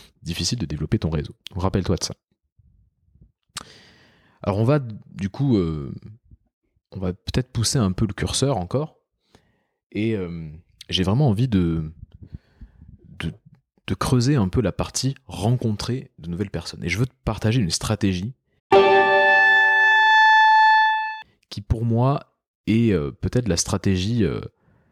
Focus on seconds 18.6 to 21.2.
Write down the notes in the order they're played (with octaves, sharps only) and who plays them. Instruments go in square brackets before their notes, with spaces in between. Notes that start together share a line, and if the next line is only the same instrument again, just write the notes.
[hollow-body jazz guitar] G4 D5 [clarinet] A5